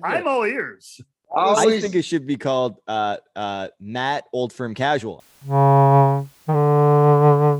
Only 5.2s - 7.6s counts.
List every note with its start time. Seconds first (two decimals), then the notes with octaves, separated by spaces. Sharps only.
5.44 C#3
6.48 D#3
6.54 D3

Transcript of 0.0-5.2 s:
I'm all ears. I think it should be called uh, uh, Matt Old Firm Casual.